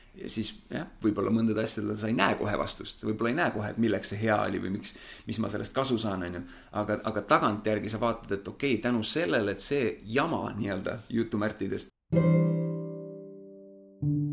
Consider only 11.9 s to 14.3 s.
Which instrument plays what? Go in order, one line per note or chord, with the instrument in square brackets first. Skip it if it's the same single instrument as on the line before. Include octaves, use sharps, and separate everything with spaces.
[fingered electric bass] E3 [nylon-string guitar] G3 D4 C5
[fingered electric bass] D3